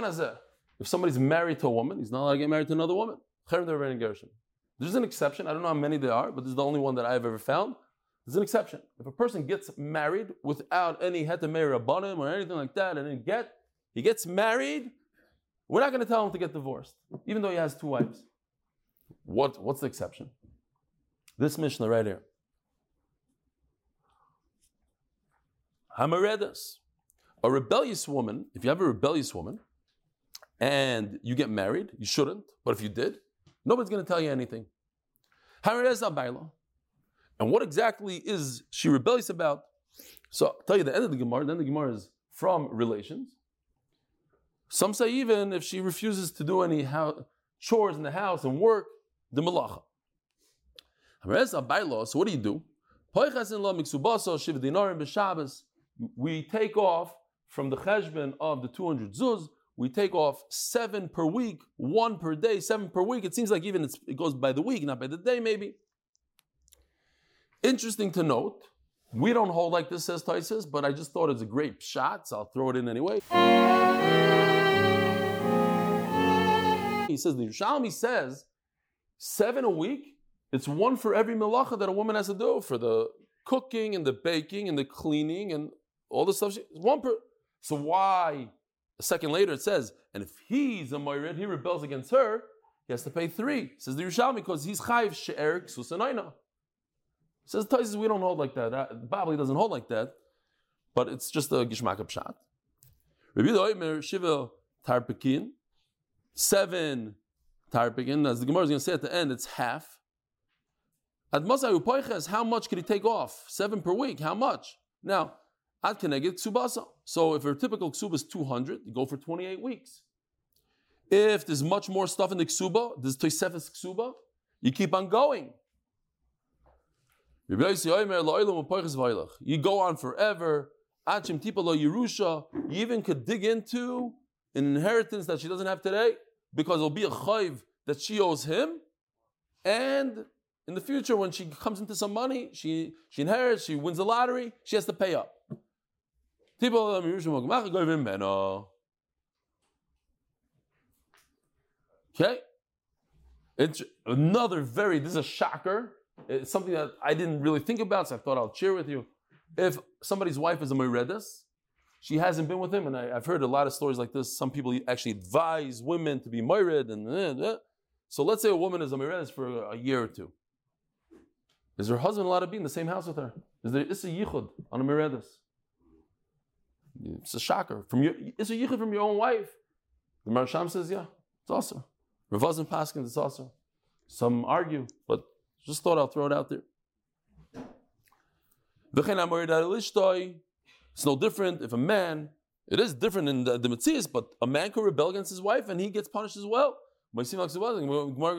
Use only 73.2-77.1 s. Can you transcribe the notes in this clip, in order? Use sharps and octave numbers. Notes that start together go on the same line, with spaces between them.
A#2 G3 A#3 C#4 F4
F#4
C3 E3 G#3 G4
G#2 F3 G#3 C#4
A#2 F3 G#3 C4 G#4
F#2 C#3 F#3 A#3 A4
A#2 G#4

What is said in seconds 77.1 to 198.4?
He says, the Yerushalmi says, seven a week, it's one for every malacha that a woman has to do for the cooking and the baking and the cleaning and all the stuff. She, one per. So why? A second later it says, and if he's a moirid, he rebels against her, he has to pay three. Says the Yerushalmi because he's chayiv she'er ksusanayna. Says Taisus, we don't hold like that. that Babli doesn't hold like that, but it's just a gishmak pshat. Rabbi Oimer shiva tarpekin, seven tarpekin. As the Gemara is going to say at the end, it's half. Ad Masai how much could he take off? Seven per week. How much? Now, Ad Keneged Ksubasa. So if a typical Ksuba is 200, you go for 28 weeks. If there's much more stuff in the Ksuba, there's Toisefes Ksuba, you keep on going. You go on forever. You even could dig into an inheritance that she doesn't have today because it'll be a chayv that she owes him, and in the future, when she comes into some money, she, she inherits, she wins the lottery, she has to pay up. Okay? It's another very, this is a shocker. It's something that I didn't really think about, so I thought I'll share with you. If somebody's wife is a Meredis, she hasn't been with him, and I, have heard a lot of stories like this. Some people actually advise women to be Mered, and eh, eh. so let's say a woman is a Meredis for a year or two. Is her husband allowed to be in the same house with her? Is there Issa Yichud on a Meredis? It's a shocker. From your Issa Yichud from your own wife. The Marsham says, yeah, it's also. Ravazin Paskin, it's also. Some argue, but just thought I'll throw it out there. It's no different if a man, it is different in the, the Metzias, but a man could rebel against his wife and he gets punished as well. Gemara